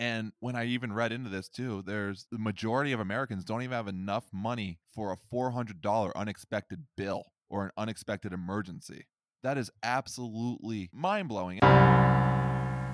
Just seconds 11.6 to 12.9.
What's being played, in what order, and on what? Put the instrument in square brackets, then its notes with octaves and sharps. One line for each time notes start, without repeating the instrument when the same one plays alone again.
[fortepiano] C2 F#2 G3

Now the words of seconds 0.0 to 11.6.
And when I even read into this too, there's the majority of Americans don't even have enough money for a $400 unexpected bill or an unexpected emergency. That is absolutely mind blowing.